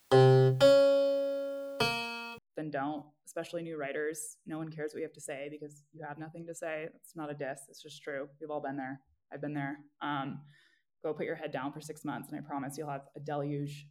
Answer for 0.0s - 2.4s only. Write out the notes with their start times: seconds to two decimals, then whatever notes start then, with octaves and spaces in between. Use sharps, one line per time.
0.12 C3
0.61 C#4
1.80 A#3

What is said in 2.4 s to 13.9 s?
then don't, especially new writers. No one cares what you have to say because you have nothing to say. It's not a diss, it's just true. We've all been there. I've been there. Um, go put your head down for six months, and I promise you'll have a deluge